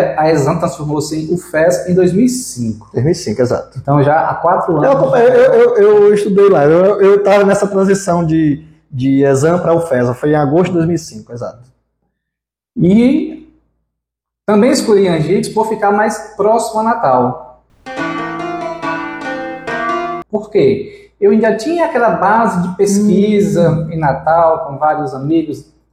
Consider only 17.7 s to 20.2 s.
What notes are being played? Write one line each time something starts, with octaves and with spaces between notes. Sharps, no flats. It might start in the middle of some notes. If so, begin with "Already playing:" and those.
C4
A2 E3 D4
A#3
F4
E4
A2 E3 D4
D4
C4
E2 E3 A#3
F4